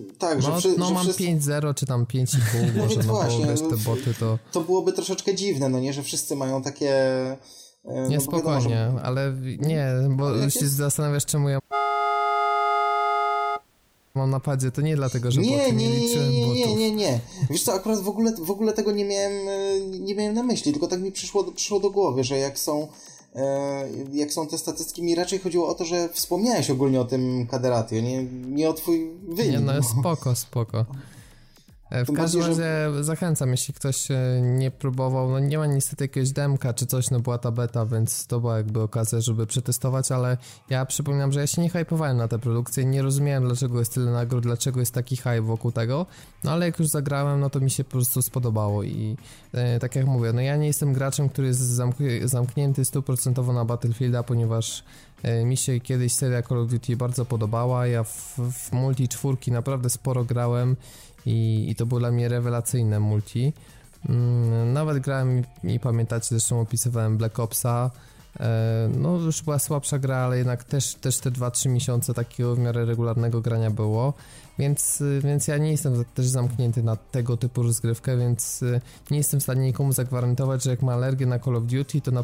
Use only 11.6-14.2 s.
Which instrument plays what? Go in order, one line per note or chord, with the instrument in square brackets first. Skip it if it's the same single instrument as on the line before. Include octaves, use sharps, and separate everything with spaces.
[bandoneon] G#4 F5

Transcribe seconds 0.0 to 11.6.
Tak, że, No, wszy, no że mam wszyscy, 5-0 czy tam 5,5 No może, no bo właśnie, wiesz, te no, boty to... to byłoby troszeczkę dziwne, no nie, że wszyscy mają takie... e, Nie, no bo wiadomo, spokojnie, że- ale nie, bo Ale się jest- zastanawiasz, czemu ja